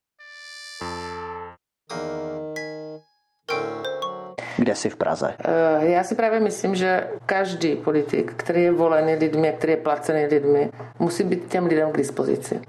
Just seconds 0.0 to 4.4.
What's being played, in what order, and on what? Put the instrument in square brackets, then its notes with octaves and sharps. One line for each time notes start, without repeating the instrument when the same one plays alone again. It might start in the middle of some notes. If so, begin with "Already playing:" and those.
[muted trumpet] D5
[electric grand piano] F2 [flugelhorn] A4
[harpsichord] E2 A#3 D#6 [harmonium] D#3
[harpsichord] G#5 [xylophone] B6
[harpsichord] D2 C4 C#4 [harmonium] A2 [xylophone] A#4 G5
[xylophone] C5
[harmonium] F#3 [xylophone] C#6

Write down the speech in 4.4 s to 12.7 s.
Kde si v Praze? Eh, já si právě myslím, že každý politik, který je volený lidmi, který je placený lidmi, musí být těm lidem k dispozici.